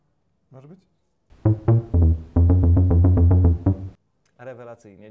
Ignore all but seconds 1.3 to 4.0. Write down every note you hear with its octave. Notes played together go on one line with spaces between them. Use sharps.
A2
A#2
F2
E2
F2
F#2
F2
F#2
F2
F#2
F2
F#2
F2
G2